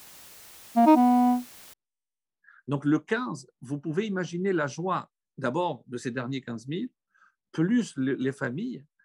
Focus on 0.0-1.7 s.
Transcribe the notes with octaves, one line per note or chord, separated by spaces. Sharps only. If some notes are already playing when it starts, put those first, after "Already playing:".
A#3
D#4
B3